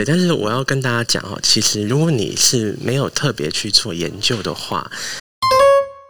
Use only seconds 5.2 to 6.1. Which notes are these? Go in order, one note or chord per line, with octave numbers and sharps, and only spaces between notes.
C6
C5
C#5